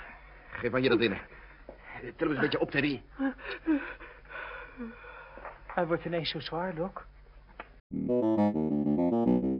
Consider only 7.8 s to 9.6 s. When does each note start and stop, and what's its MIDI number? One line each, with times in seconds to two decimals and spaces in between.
7.92 8.05 27
8.08 8.21 47
8.21 8.37 45
8.37 8.48 44
8.54 8.67 39
8.70 8.81 38
8.85 8.95 38
8.97 9.11 41
9.11 9.25 46
9.26 9.37 35
9.42 9.55 36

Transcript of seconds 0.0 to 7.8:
Geef maar hier dat binnen. Til hem eens een beetje op, Teddy. Hij wordt ineens zo zwaar, Doc.